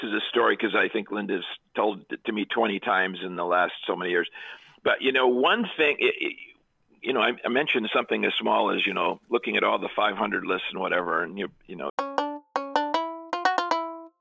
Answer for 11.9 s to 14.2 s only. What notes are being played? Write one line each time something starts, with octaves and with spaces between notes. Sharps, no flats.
C#4
D4
C#4
D4
E4
F4
F#4
F4
E4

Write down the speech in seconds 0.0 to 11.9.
is a story because I think Linda's told to me 20 times in the last so many years. But you know, one thing, it, it, you know, I, I mentioned something as small as you know, looking at all the 500 lists and whatever, and you you know,